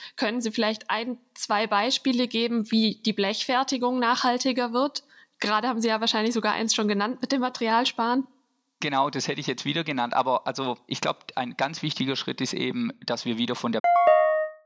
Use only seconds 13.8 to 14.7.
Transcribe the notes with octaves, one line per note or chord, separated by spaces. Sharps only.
F5
C#6
D#5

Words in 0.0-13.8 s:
Können Sie vielleicht ein, zwei Beispiele geben, wie die Blechfertigung nachhaltiger wird? Gerade haben Sie ja wahrscheinlich sogar eins schon genannt mit dem Materialsparen. Genau, das hätte ich jetzt wieder genannt. Aber also ich glaube, ein ganz wichtiger Schritt ist eben, dass wir wieder von der